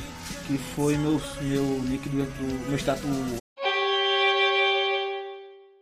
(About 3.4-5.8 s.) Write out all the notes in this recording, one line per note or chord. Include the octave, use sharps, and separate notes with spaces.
G4 C#5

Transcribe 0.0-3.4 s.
que foi meu, meu nick do, do meu status do